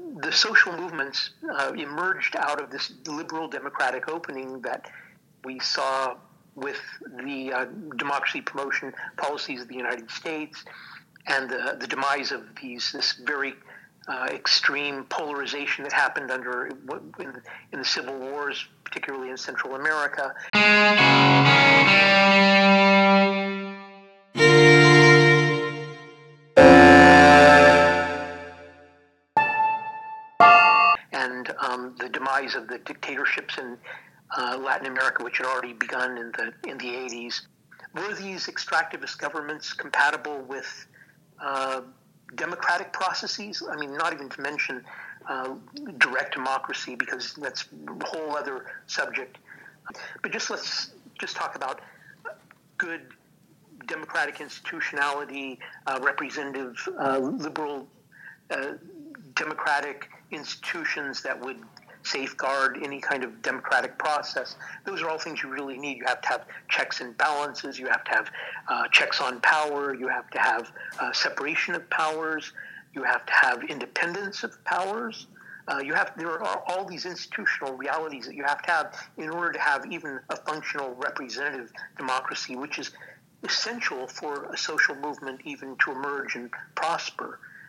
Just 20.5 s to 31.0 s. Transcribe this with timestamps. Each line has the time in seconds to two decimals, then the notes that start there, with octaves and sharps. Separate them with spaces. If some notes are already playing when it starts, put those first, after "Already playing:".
20.55 G#3
20.99 C#3 F#4
21.46 D#3 C#4
21.87 G3
24.37 D3 F4 A#4
26.57 F2 D3 C#4 C5
29.37 A5
30.40 F5 A5 C#6 D6